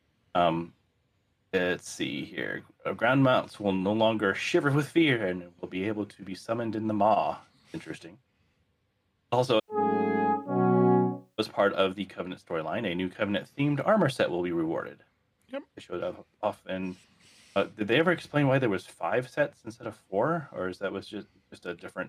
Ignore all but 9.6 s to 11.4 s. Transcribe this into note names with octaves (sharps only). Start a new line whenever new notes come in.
G#2 F#3 A3 C#4 G#4
B2 F#3 C#4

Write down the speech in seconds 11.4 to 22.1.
as part of the Covenant storyline, a new Covenant themed armor set will be rewarded. Yep. They showed up off and uh, did they ever explain why there was five sets instead of four, or is that was just just a different